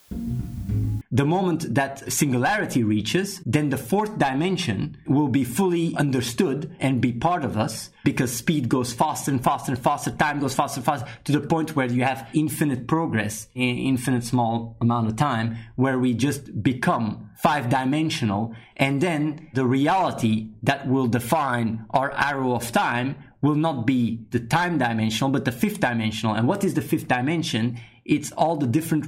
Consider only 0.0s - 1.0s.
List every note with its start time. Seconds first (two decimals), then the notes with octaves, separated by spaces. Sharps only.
0.11 A#3
0.27 B2
0.39 D3
0.57 G2
0.69 G#1
0.83 C#4